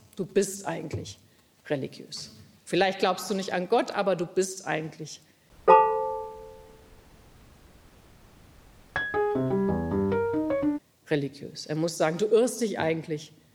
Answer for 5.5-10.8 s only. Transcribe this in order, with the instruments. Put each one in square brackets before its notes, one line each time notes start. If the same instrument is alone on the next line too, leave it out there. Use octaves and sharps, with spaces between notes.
[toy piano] A4 C5 F5 A5 B5 D6
[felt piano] G#6
G#4
C3
G3
E2
G2
A#4
D#4
C#5
D4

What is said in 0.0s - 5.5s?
Du bist eigentlich religiös. Vielleicht glaubst du nicht an Gott, aber du bist eigentlich